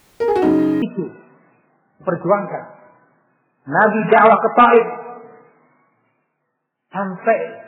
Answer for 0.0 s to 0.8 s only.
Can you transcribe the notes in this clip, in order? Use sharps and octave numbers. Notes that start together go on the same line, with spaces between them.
A#4
G#4
F#4
F#2 C#3 D#4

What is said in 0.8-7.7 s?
itu perjuangkan. Nabi dakwah ke Taif sampai